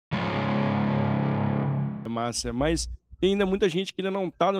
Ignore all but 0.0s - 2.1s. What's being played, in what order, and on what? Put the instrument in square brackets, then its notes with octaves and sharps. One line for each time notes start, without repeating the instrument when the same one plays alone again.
[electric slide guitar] C#3 F3 G#3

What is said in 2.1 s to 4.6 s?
Márcia. Mas tem ainda muita gente que ainda não está no